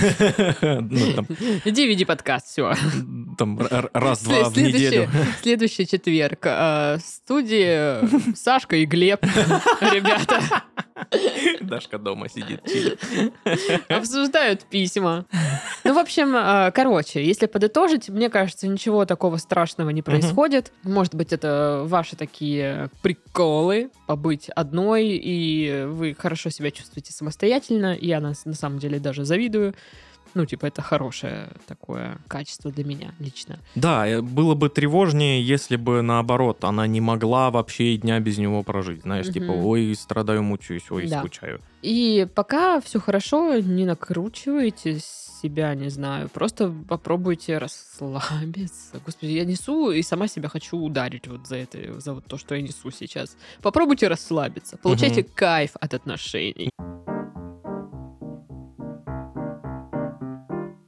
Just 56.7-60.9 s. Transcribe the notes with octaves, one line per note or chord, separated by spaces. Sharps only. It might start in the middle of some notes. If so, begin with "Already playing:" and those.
F2
D3 G3 A#3 D#4
F2
D3 G3 A#3 D#4
C2
C3 D#3 A#3 D4
C2
C3 D#3 A#3 D4
C2
C3 D#3 A#3 D4
C2
C3 D#3 A#3 D4
C3
D#3 G3 D4 F4